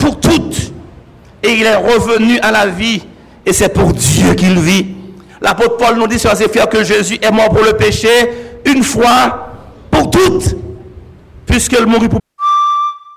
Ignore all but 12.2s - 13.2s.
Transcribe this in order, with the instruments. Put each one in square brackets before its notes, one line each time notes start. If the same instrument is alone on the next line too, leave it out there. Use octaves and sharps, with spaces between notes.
[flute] D6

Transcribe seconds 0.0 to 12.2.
pour toutes. Et il est revenu à la vie. Et c'est pour Dieu qu'il vit. L'apôtre Paul nous dit sur ses que Jésus est mort pour le péché une fois pour toutes. Puisqu'il mourut pour